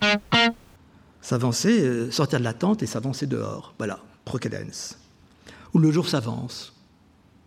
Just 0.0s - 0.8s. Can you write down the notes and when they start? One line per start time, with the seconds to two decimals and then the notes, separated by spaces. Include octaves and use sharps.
0.02 G#3
0.34 A#3